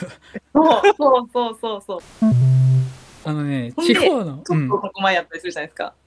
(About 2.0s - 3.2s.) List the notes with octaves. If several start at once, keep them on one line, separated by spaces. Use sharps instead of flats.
A3
B2
C3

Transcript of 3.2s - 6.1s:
あのね、地方の、うんちょっと、ここ前やったりするじゃないですか。